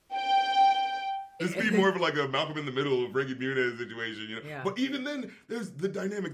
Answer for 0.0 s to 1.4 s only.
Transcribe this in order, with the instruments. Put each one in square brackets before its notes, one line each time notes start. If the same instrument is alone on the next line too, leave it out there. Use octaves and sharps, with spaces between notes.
[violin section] G5